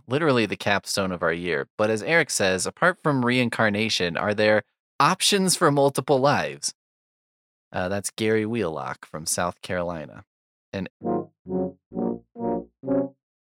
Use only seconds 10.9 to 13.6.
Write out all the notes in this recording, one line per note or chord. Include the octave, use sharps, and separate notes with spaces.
G#2 D#3 F#3 A#3 F4
F2 C#3 F#3
A#1 A#2 F#3 A#3
A#1 A#2 F#3 A#3
C3 F#3 C#4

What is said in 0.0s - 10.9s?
literally the capstone of our year. But as Eric says, apart from reincarnation, are there options for multiple lives? Uh, that's Gary Wheelock from South Carolina, and